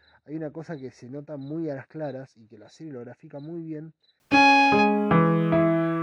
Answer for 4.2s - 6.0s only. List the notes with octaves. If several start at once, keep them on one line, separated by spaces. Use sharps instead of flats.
C#4 G#5
G#3
E3
E4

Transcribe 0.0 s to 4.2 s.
hay una cosa que se nota muy a las claras y que la serie lo grafica muy bien,